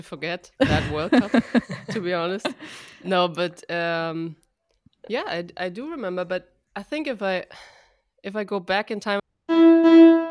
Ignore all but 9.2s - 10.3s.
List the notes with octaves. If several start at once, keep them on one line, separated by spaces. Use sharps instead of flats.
E4
E4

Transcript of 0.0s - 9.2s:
forget that World Cup, to be honest. No, but um, yeah, I, I do remember. But I think if I if I go back in time